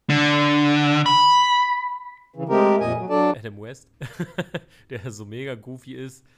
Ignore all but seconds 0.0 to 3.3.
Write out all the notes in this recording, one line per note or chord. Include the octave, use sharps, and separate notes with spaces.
D3
B5
C#3 E3
G#3 A3 C4 G4 A#4
F2 A#2 D#5 G#5
F#3
F#3 D4 A4 D5 A5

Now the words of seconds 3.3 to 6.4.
Adam West, der so mega goofy ist.